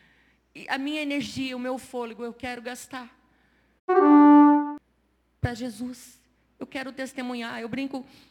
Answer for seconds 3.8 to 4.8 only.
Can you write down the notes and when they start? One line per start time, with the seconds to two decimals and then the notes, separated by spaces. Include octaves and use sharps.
3.89 F#4
3.95 G4
4.00 D4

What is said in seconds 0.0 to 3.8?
E a minha energia, o meu fôlego, eu quero gastar